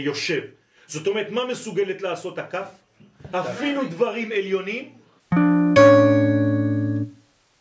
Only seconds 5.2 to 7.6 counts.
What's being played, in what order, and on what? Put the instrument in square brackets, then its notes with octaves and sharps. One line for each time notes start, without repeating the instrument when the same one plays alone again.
[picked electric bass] F3 D4
[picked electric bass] A2 C#4 D4 [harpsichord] C#5